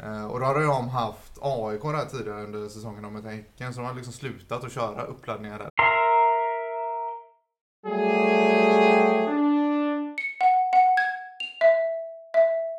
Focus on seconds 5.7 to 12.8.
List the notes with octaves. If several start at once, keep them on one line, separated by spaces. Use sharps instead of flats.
A#4 E5 A#5 C6
F#3 G3 A3 G4 G#4
D4
C#7
F#5
F#5
G#6
F7
E5
E5